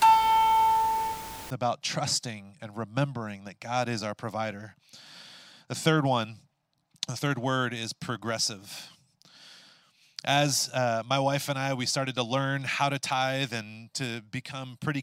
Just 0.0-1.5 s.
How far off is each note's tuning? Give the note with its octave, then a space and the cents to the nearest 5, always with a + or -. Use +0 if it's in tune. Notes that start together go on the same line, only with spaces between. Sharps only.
A4 +20